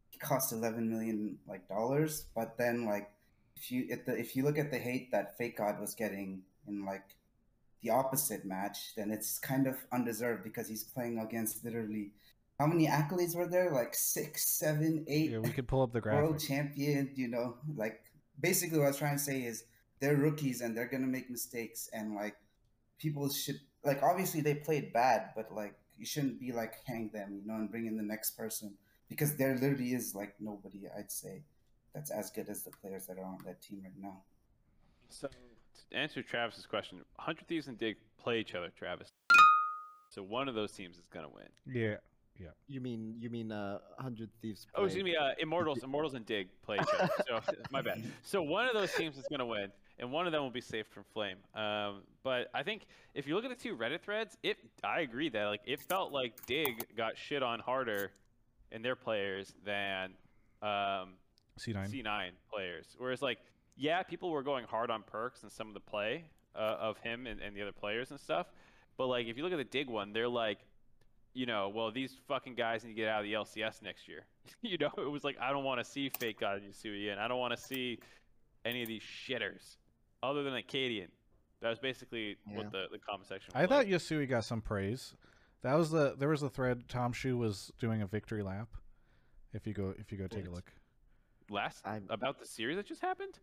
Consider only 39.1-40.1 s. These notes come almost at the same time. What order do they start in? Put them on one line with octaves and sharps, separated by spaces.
F6 D#7 D#6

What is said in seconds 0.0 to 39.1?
cost 11 million like dollars but then like if you if, the, if you look at the hate that FakeGod was getting in like the opposite match then it's kind of undeserved because he's playing against literally how many accolades were there? Like six seven eight Yeah, we could pull up the world champion you know? Like basically what i was trying to say is they're rookies and they're gonna make mistakes and like people should like obviously they played bad but like you shouldn't be like hang them you know and bring in the next person because there literally is like nobody I'd say that's as good as the players that are on that team right now. So to answer Travis's question, 100 Thieves and Dig play each other, Travis.